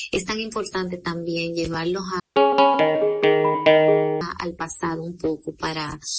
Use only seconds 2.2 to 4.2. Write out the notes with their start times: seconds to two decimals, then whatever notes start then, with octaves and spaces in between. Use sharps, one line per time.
2.36 C#4 G#4
2.58 C#4 B5
2.79 D#3 D#5
3.02 G#4
3.23 D#3 G#4
3.44 B5
3.66 D#3 D#5
3.88 G#4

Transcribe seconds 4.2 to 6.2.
al pasado un poco para,